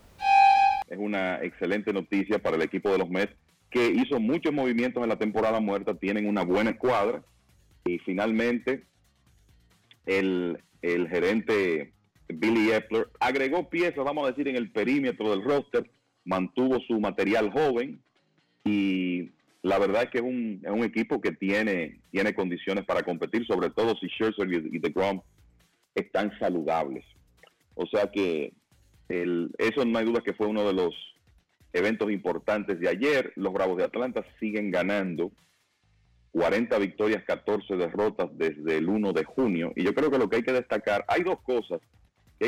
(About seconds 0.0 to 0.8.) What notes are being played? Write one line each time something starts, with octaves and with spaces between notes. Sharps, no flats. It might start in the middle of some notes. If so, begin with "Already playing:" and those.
G5 G#5